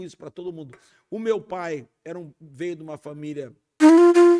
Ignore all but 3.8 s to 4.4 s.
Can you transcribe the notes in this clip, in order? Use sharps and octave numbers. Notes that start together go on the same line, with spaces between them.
D#4
E4
F4
F4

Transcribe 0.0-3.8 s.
isso para todo mundo. O meu pai era um- veio de uma família